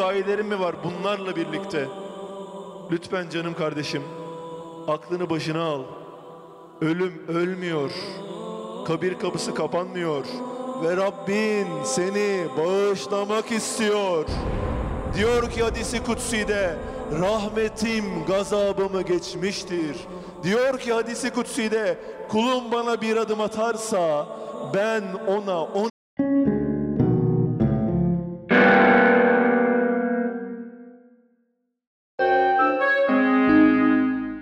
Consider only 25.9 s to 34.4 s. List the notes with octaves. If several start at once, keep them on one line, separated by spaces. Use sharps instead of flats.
C#4
D2 G#3
A#1 B2 D#3
C#2 A2
F3
G3 A#3 B3
F#2 F#4 C5 G5
A2 D4 E6
C#5
G#3 C4
A1 D#4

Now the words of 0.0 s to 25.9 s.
gayelerin mi var bunlarla birlikte? Lütfen canım kardeşim, aklını başına al. Ölüm ölmüyor. Kabir kapısı kapanmıyor. Ve Rabbin seni bağışlamak istiyor. Diyor ki hadisi kutsi'de rahmetim gazabımı geçmiştir. Diyor ki hadisi kutsi'de kulum bana bir adım atarsa ben ona on